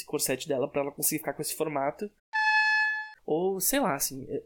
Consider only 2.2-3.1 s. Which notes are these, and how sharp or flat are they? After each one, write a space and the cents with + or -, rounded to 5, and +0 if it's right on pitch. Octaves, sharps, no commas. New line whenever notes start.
A5 -40